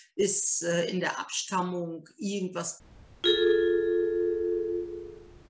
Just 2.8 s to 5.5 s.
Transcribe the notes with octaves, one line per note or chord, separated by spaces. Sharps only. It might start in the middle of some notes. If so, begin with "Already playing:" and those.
F4 G#4 A4